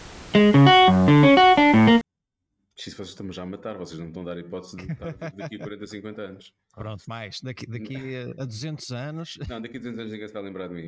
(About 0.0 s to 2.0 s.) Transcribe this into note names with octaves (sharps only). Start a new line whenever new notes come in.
G#3
C#3
F#4
F#2
D3
C#4
F#4
D4
A2
A#3